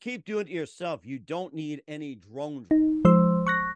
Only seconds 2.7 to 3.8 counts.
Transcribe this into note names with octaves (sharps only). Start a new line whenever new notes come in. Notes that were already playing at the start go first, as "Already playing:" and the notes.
D#4
F3 G#3 C5 C6 E6
C#6 F#6 A#6